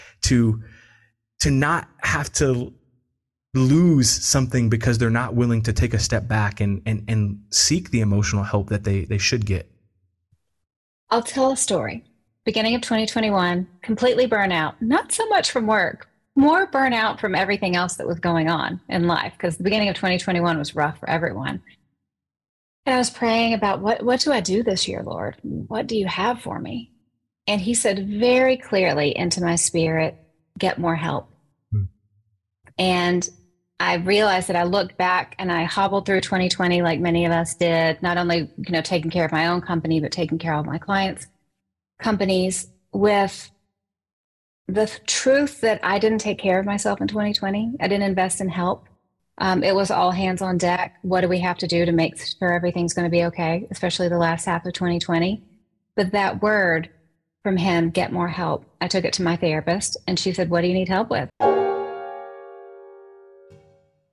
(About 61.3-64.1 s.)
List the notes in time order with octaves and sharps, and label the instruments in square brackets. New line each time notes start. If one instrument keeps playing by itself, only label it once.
[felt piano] G4 A#4 C#5 F5 G5 G#5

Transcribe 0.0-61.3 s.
to, to not have to lose something because they're not willing to take a step back and, and, and seek the emotional help that they, they should get? I'll tell a story. Beginning of 2021, completely burnout, not so much from work, more burnout from everything else that was going on in life because the beginning of 2021 was rough for everyone. And I was praying about what, what do I do this year, Lord? What do you have for me? And he said very clearly into my spirit, get more help. And I realized that I looked back and I hobbled through 2020 like many of us did, not only, you know, taking care of my own company, but taking care of my clients' companies with the truth that I didn't take care of myself in 2020, I didn't invest in help. Um, it was all hands on deck. What do we have to do to make sure everything's going to be okay, especially the last half of 2020? But that word from him, get more help. I took it to my therapist and she said, What do you need help with?